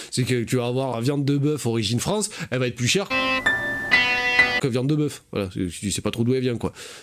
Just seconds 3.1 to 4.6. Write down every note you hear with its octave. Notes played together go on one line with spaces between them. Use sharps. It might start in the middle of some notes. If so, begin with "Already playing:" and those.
Already playing: C4 B6
A6
B3 B6
B6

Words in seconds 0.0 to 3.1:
C'est que tu vas avoir viande de bœuf origine France, elle va être plus chère